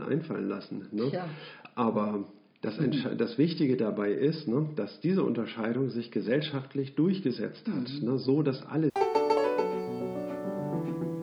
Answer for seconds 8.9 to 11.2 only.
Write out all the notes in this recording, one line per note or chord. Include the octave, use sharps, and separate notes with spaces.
G4
F#4 A4
D4 A4
D4 A4
C#5
F#4 B4
F#3 A4
F#3
B2
F#3
D4
D4
G3
D3
E3
E3
E3